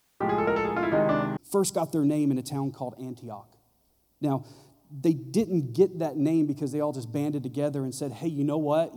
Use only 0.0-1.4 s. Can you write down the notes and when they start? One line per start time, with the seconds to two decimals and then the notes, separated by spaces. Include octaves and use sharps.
0.20 A2 F3 G#3 G4
0.29 G#4
0.38 A4
0.47 A#4
0.56 A4
0.65 G#4
0.76 F4
0.83 E4
0.92 C3 D#3 G#3 D#4
1.09 D4